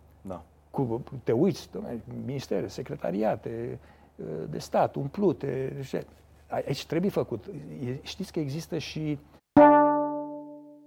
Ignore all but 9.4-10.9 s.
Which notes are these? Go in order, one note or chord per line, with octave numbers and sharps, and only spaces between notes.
D4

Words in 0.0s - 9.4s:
Da. Cu, te uiți, domnule, ministere, secretariate uh, de stat, umplute. Aici trebuie făcut. Știți că există și